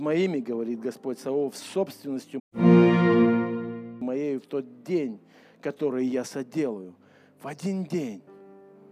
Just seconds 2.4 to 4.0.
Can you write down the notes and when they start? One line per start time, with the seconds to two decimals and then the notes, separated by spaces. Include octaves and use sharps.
2.58 A#2 F3 A#3 F4 A#4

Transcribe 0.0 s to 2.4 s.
моими, говорит Господь Савов, собственностью